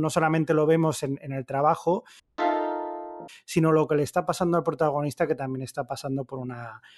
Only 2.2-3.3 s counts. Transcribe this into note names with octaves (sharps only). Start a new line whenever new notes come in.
D#4 F4 A4 A#4 E5 F5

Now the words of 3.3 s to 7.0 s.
sino lo que le está pasando al protagonista, que también está pasando por una